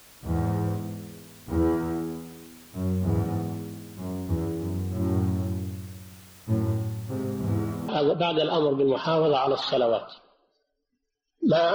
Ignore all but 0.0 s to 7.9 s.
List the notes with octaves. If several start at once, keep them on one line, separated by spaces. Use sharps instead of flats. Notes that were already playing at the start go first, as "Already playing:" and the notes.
E2 G#2
E2
F#2
E2 G#2
F#2
E2
F#2
F#2 A2
F#2 A2
G#2 C3
E2 G#2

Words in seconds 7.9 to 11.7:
بعد الأمر بالمحافظة على الصلوات. مع